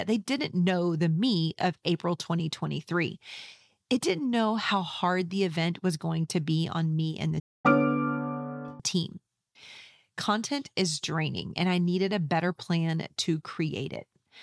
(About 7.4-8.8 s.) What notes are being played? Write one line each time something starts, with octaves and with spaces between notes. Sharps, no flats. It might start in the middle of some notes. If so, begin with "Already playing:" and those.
D3 B3 C#5 D6 F6 D7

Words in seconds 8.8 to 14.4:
team. Content is draining, and I needed a better plan to create it.